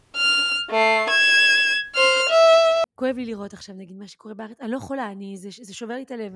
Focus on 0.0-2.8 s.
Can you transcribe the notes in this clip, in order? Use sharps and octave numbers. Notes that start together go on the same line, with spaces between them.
F6
A3 C7
G#6 E7
C5 F6
E5